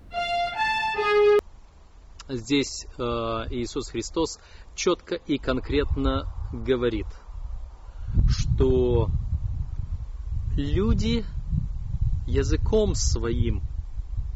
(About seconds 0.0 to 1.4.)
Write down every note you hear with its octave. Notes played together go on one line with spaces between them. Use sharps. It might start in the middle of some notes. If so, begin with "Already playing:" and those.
F5
A5
G#4